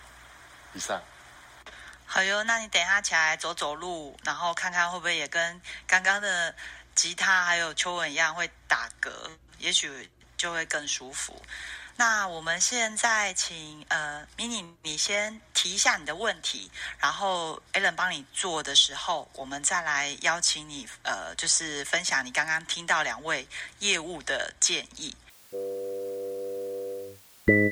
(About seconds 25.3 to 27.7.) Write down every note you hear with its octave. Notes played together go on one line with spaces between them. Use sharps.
G2
G#2 B6